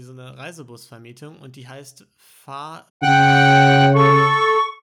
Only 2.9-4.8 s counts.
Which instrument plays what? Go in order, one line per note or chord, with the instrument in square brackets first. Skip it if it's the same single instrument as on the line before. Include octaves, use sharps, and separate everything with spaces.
[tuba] C#3 [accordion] F#5 G5 F#6
[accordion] A4 [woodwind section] C#6